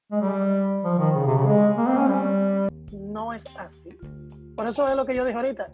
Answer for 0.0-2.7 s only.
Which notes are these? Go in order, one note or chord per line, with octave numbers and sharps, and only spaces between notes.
G#3
G3
F3
D#3
C#3
C3
C#3
G#3
A#3
C4
C#4
G3